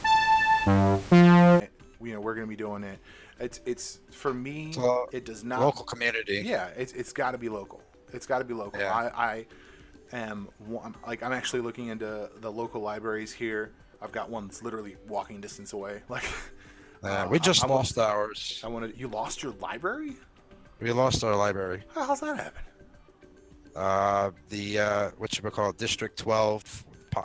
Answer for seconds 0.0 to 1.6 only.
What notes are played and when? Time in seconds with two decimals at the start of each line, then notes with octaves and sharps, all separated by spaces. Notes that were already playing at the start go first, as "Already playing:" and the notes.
0.04 A5
0.66 G2
1.11 F3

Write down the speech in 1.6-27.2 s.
it. You know, we're gonna be doing it. It's it's for me. So, it does not Local community. Yeah, it's it's got to be local. It's got to be local. Yeah. I, I am one- like I'm actually looking into the local libraries here. I've got one that's literally walking distance away. Like uh, we just I, I lost ours. I wanted you lost your library. We lost our library. How's that happen? Uh, the uh, what you call District 12.